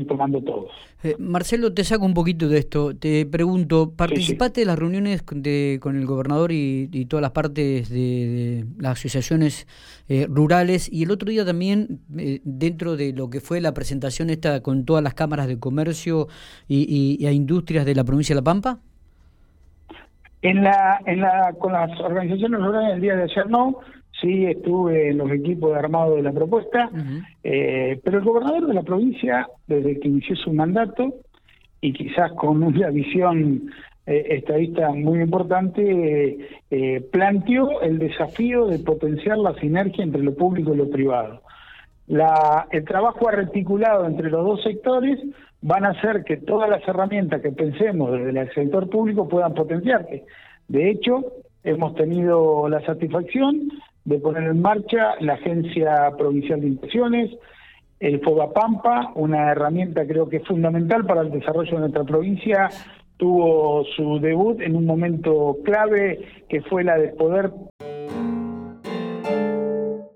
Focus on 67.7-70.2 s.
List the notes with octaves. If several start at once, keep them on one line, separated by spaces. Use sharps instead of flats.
D3
F2 C#3 A#3
E3 F3 G3 A3 A#3
D2 G#3 A4 D5 F5 A5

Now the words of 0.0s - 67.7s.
ir tomando todos. Eh, Marcelo, te saco un poquito de esto. Te pregunto, ¿participaste de las reuniones de, con el gobernador y, todas las partes de, las asociaciones eh, rurales? Y el otro día también, eh, dentro de lo que fue la presentación esta con todas las cámaras de comercio y, y, industrias de la provincia de La Pampa? En la, en la, con las organizaciones rurales el día de ayer no, sí estuve en los equipos de armado de la propuesta, eh, pero el gobernador de la provincia, desde que inició su mandato, y quizás con una visión eh, estadista muy importante, eh, planteó el desafío de potenciar la sinergia entre lo público y lo privado. La, el trabajo articulado entre los dos sectores van a hacer que todas las herramientas que pensemos desde el sector público puedan potenciarse. De hecho, hemos tenido la satisfacción de poner en marcha la Agencia Provincial de Inversiones, el Pampa, una herramienta creo que es fundamental para el desarrollo de nuestra provincia, tuvo su debut en un momento clave que fue la de poder